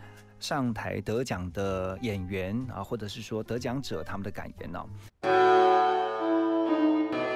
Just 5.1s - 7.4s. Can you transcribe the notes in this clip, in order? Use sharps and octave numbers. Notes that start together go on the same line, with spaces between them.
A2 F#4
E4
D#4
B2